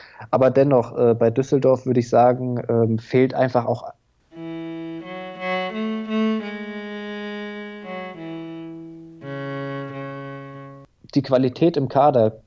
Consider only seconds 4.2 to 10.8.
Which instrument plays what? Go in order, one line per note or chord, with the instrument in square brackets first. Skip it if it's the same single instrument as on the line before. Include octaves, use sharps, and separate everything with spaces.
[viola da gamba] E3
F#3
F#3
A3
A3
G#3
F#3
E3
C#3
C#3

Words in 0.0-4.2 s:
Aber dennoch, äh, bei Düsseldorf würde ich sagen, ähm, fehlt einfach auch